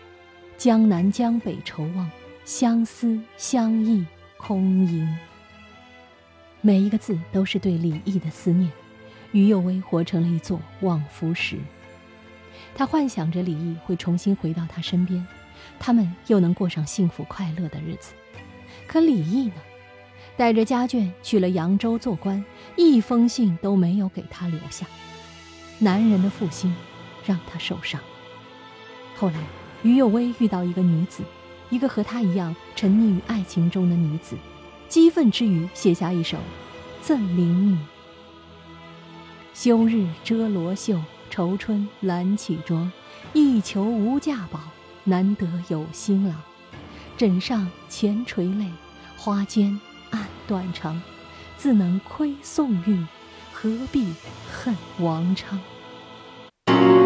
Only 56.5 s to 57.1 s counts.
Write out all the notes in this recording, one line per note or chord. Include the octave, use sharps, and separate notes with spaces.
A#2 F#3 A#3 C#4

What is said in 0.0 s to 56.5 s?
江南江北愁望，相思相忆空吟。每一个字都是对李益的思念。于右薇活成了一座望夫石。他幻想着李益会重新回到他身边，他们又能过上幸福快乐的日子。可李益呢？带着家眷去了扬州做官，一封信都没有给他留下。男人的负心，让他受伤。后来。于有威遇到一个女子，一个和他一样沉溺于爱情中的女子，激愤之余写下一首《赠邻女》：休日遮罗袖，愁春揽绮妆。一求无价宝，难得有新郎。枕上前垂泪，花间暗断肠。自能窥宋玉，何必恨王昌？